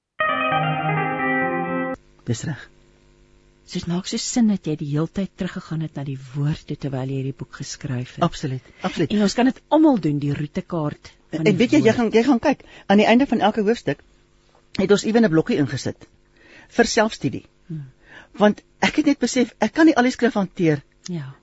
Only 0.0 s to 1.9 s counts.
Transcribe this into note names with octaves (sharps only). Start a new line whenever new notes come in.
D#5
C4 D5
D#5
D#3 G5
F5
D#3
G#4
C4 G4
C4 G4
F3
C4